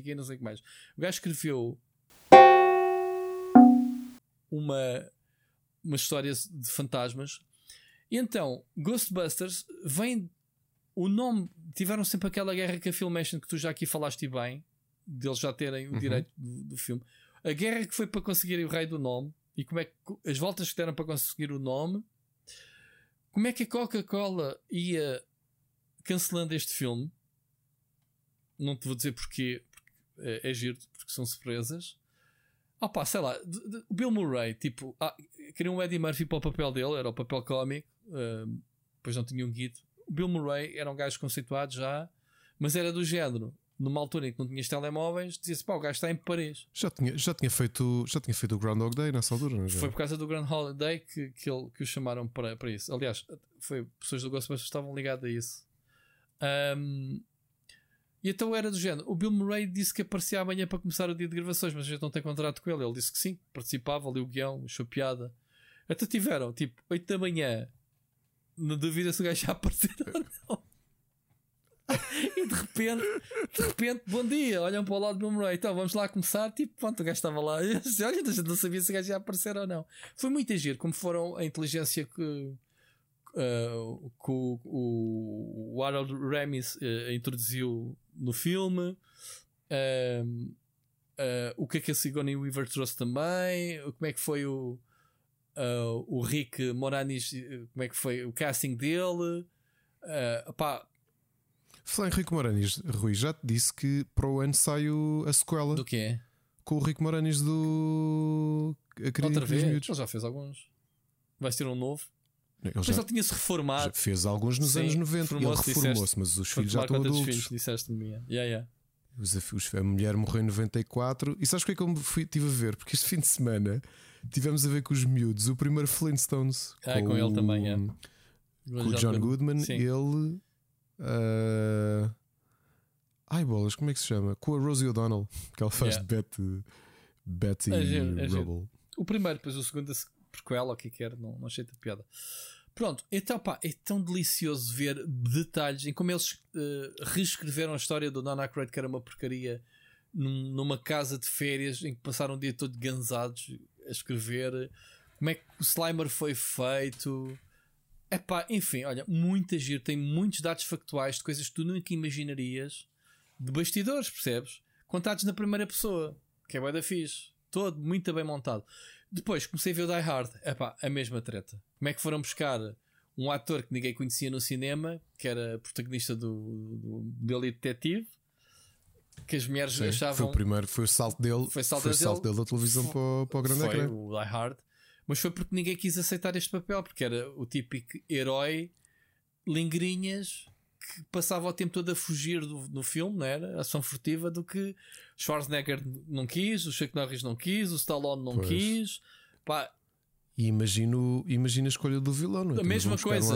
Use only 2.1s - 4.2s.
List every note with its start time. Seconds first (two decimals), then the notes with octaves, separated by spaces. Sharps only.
2.32 F#4 C5 F5 G5
3.55 B3 C#4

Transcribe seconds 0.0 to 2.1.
que, não sei o que mais. O gajo escreveu